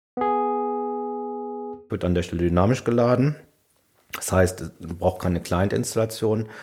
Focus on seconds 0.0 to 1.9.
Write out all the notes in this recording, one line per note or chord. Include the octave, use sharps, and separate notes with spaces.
B3 G#4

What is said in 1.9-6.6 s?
wird an der Stelle dynamisch geladen. Das heißt, es braucht keine Client-Installation,